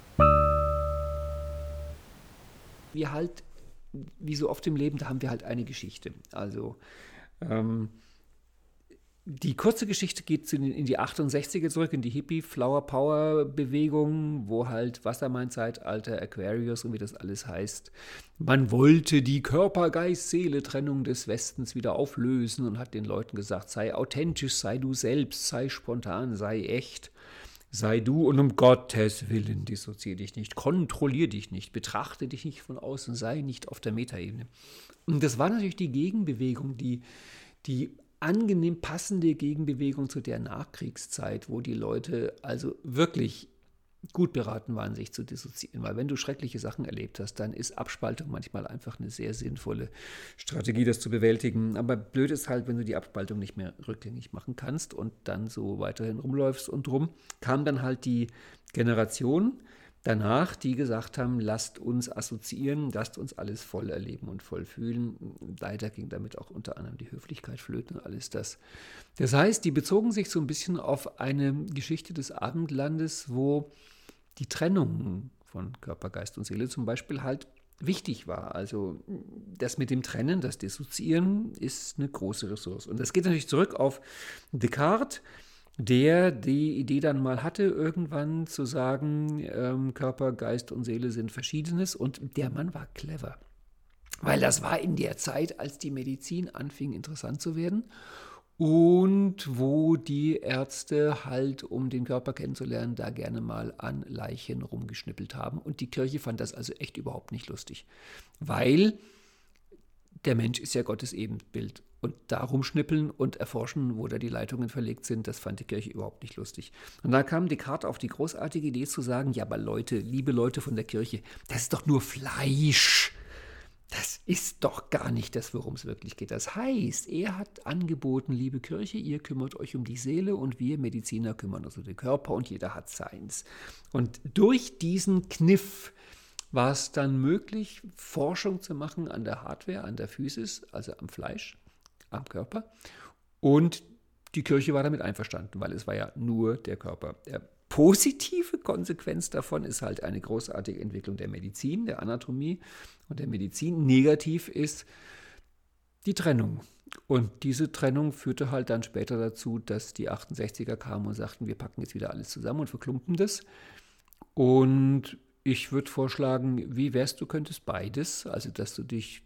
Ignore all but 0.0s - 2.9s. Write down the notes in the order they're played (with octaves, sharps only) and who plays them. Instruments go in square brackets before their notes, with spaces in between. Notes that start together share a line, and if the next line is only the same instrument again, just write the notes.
[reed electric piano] D2 D5 D#6 E6